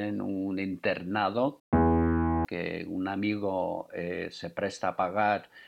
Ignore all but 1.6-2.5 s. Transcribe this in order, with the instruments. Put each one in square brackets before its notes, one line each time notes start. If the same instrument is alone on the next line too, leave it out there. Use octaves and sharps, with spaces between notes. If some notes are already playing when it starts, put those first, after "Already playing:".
[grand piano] E2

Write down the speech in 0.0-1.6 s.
en un internado